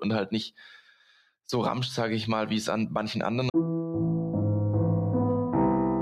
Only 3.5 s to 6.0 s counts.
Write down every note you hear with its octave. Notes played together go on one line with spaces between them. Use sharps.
E3
A1
G#2
A1
B3
C2